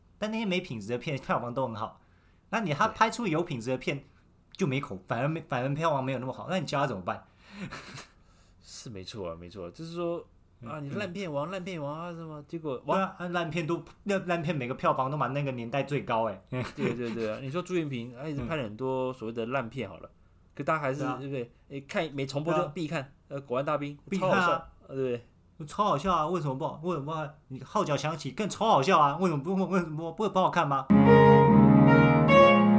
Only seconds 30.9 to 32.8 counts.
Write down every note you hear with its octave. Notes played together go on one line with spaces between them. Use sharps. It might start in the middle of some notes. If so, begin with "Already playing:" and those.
Already playing: F2 C#3 G#3
A#4
D#2 C#3 G#3
A#4
A#2 F3 G#3 C#5